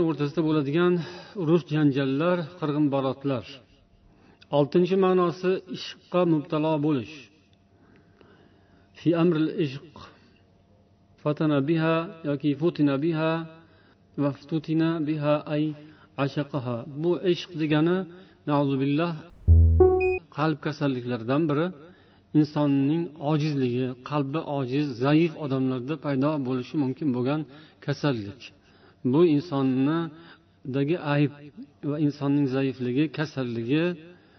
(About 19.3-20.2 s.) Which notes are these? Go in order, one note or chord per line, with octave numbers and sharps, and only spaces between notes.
E2
F#4
D#7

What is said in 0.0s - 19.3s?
o'rtasida bo'ladigan urush janjallar qirg'in barotlar oltinchi ma'nosi ishqqa mubtalo bo'lish. Fi amril ishq fatana biha yoki futina biha va futina biha ay ashaqaha. Bu ishq degani billah